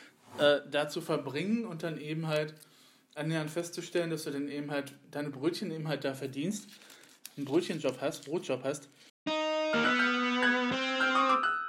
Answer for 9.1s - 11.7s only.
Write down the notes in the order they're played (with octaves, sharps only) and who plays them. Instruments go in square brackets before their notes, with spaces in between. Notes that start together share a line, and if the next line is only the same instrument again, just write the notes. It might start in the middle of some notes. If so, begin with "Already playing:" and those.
[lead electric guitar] D#4
[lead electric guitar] A#3 [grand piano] F6
[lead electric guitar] B3 [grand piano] E6 F#6
[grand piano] F6 G6
F#6 G#6
[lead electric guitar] C4
[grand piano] F6 G6
C#6 D#6
D6 E6
E6 F#6